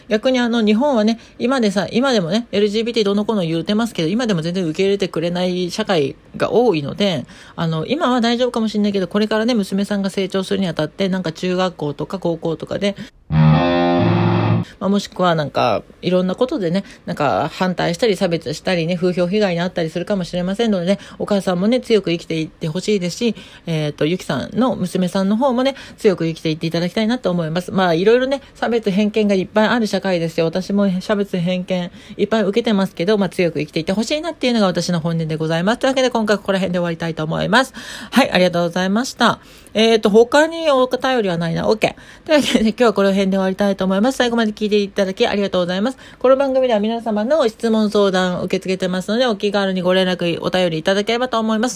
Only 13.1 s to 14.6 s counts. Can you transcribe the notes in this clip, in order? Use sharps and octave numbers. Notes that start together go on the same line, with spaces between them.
D#2
C4 F4
A2 F3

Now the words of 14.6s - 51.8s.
まあ、もしくはなんか、いろんなことでね、なんか反対したり差別したりね、風評被害にあったりするかもしれませんのでね、お母さんもね、強く生きていってほしいですし、えっ、ー、と、ゆきさんの娘さんの方もね、強く生きていっていただきたいなと思います。まあ、いろいろね、差別偏偏見がいっぱいある社会ですよ。私も差別偏見いっぱい受けてますけど、まあ、強く生きていてほしいなっていうのが私の本音でございます。というわけで今回ここら辺で終わりたいと思います。はい、ありがとうございました。えっ、ー、と、他にお便りはないな。OK。というわけで、今日はこの辺で終わりたいと思います。最後まで聞いていただきありがとうございます。この番組では皆様の質問相談を受け付けてますので、お気軽にご連絡、お便りいただければと思います。